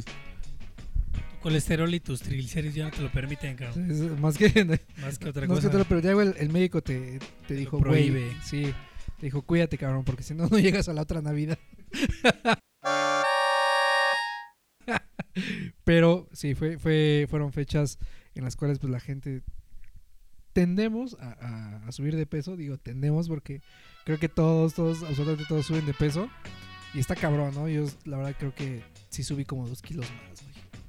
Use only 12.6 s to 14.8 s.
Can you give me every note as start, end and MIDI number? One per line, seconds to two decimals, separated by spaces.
12.85 13.21 50
12.85 14.12 73
12.85 14.12 74
12.85 13.21 77
12.85 14.12 79
13.24 14.47 80
13.24 14.47 82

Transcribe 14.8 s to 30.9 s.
pero sí, fue, fue, fueron fechas en las cuales pues la gente tendemos a, a- a subir de peso, digo tendemos porque creo que todos, todos, absolutamente todos suben de peso y está cabrón, ¿no? Yo la verdad creo que sí subí como dos kilos más, güey.